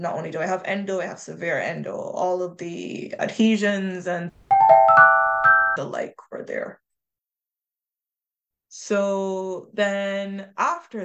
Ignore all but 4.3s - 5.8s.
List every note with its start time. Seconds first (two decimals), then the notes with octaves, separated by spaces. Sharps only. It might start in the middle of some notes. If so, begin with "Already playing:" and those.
4.51 G5
4.61 A5
4.69 E5 G5
4.88 E6
4.97 D6 F#6
5.44 E6 G6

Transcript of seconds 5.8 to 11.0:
the like were there. So then after